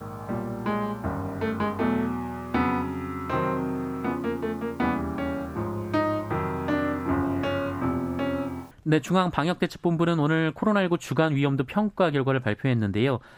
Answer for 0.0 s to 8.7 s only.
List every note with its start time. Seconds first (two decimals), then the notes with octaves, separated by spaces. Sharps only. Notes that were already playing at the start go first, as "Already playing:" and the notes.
Already playing: A#1 G#2 D#3
0.29 B1 A#2 G3
0.66 G#3
1.04 G1 F#2 D#3 G3
1.41 A3
1.60 G#3
1.79 E2 B2 F#3 A3
2.54 F2 C#3 F#3 B3
3.30 F2 C3 D#3 F#3 C4
4.04 E2 C#3 F3 B3
4.24 A#3
4.42 A3
4.61 A#3
4.80 E1 D#2 C#3 E3 G3 B3
5.18 C#4
5.56 A1 G#2 F3
5.94 D#4
6.30 F2 C3 D#3 F#3
6.68 D4
7.05 G1 F#2 C#3 F3
7.43 C#4
7.81 F1 E2 C3 F3
8.19 C#4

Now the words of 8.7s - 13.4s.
네, 중앙방역대책본부는 오늘 코로나19 주간 위험도 평가 결과를 발표했는데요.